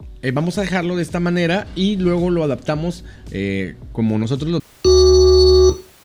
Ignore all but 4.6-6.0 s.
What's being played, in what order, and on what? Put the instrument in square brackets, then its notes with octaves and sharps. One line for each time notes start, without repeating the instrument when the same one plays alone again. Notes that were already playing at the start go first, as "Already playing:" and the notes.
[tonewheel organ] D2 F#4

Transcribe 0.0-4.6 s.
eh, vamos a dejarlo de esta manera y luego lo adaptamos eh, como nosotros lo